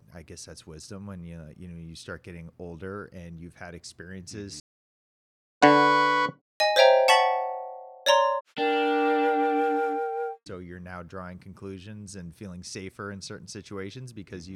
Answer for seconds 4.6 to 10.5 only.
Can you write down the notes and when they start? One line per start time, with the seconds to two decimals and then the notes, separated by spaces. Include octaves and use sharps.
5.62 D3 B4 F#5 B5 C#6
6.60 D#5 G#5
6.76 C5 C#5 E5 G5 A#5
7.08 F#5 A5 C#6 A6 B6 F#7
8.06 C#5 D5 A#5 C6
8.58 D4 A#4 G5